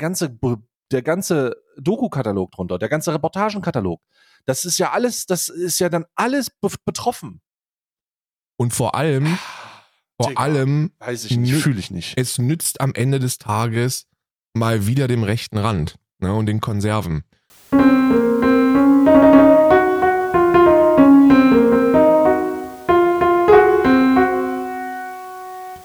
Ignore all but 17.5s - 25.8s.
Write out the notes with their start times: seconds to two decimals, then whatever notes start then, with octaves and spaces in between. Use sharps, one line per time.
17.72 C#4
17.79 C4
18.10 A#3
18.42 C4
18.75 C#4
19.06 D#4
19.14 C#4
19.22 D#4
19.33 C#4
19.38 D#4
19.70 F#4
20.02 F#4
20.34 F4
20.54 F4
20.66 D#4
20.98 C#4
21.30 C4
21.51 A#3
21.72 C4
21.94 D#4
22.25 F#4
22.89 F4
23.21 F4
23.48 G#4
23.52 F#4
23.85 C4
24.16 F#4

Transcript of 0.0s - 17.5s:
ganze, der ganze Doku-Katalog drunter, der ganze Reportagenkatalog. Das ist ja alles, das ist ja dann alles be betroffen. Und vor allem, vor Digga. allem, Weiß ich nicht, fühle ich nicht. es nützt am Ende des Tages mal wieder dem rechten Rand ne, und den Konserven.